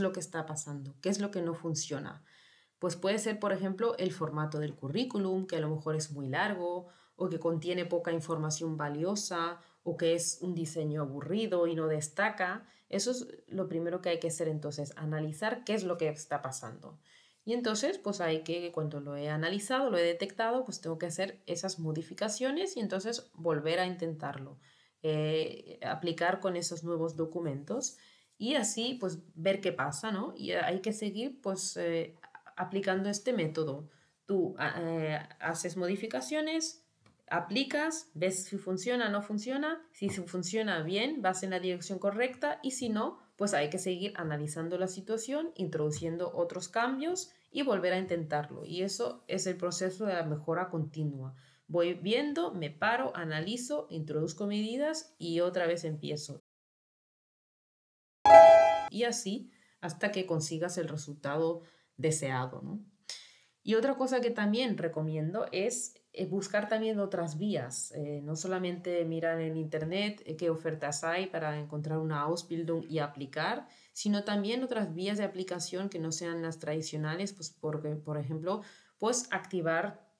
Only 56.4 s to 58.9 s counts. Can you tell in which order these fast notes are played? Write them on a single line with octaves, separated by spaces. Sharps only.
G#5 E5 G5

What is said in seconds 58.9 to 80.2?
Y así hasta que consigas el resultado deseado. ¿no? Y otra cosa que también recomiendo es eh, buscar también otras vías, eh, no solamente mirar en internet eh, qué ofertas hay para encontrar una Ausbildung y aplicar, sino también otras vías de aplicación que no sean las tradicionales, pues porque, por ejemplo, pues activar